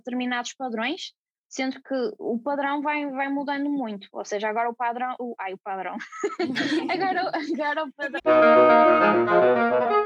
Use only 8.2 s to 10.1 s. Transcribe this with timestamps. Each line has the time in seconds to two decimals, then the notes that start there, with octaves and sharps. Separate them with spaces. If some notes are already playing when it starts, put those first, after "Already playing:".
8.27 B2 D#4
8.41 A#3
8.55 B2
8.69 A#3
8.84 A#2
8.99 F3 G#3
9.12 A#2
9.27 F3 G#3
9.41 B2
9.56 A#3
9.71 B2
9.79 B3
9.85 A#3
9.90 G#4